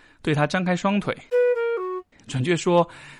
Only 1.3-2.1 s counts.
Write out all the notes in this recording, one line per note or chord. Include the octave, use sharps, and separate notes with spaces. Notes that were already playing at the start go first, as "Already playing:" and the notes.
B4
A#4
F#4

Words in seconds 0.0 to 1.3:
对他张开双腿。